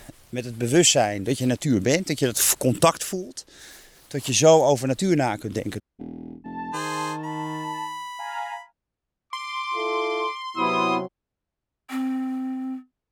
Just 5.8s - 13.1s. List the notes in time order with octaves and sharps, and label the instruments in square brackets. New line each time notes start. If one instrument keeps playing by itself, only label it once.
[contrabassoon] E1
[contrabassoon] F1 [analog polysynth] A5
[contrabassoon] D#3 [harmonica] G#4 C5
[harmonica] B5
[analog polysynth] F5 G#5 A#5
[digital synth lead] C6 [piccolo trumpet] D6
[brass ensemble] E4 F4 A4
[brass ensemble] C3 F#3 [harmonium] B3 E4 [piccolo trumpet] D#6
[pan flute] C4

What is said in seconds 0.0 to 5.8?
met het bewustzijn dat je natuur bent, dat je dat contact voelt, dat je zo over natuur na kunt denken.